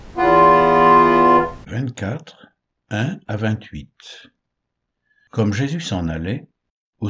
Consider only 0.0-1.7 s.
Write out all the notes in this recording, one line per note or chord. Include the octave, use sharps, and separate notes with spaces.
E2 B3 F4